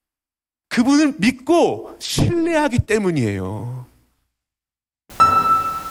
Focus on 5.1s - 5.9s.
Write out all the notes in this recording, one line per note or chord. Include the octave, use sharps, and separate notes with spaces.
E6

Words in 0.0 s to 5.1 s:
그분을 믿고 신뢰하기 때문이에요.